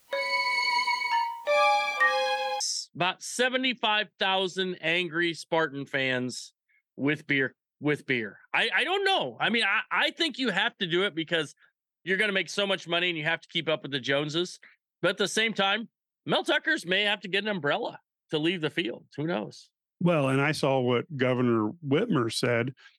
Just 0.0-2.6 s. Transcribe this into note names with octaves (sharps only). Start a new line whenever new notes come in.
C#5 B5 C#7
A#5 A6 F#7
D5 G#5 D6
C5 G#5 D6 A#6